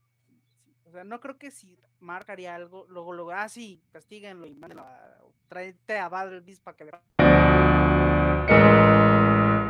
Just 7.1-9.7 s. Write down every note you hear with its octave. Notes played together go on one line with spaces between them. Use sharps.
D2 B2 F3 D5 A#6 D7
A1 G#3 A#4 B4 D#5 C#7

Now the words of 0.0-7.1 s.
Sí, O sea, no creo que si Mark haría algo, luego, luego, ah, sí, castíguenlo y mándenlo a, tráete a Badalvis para que le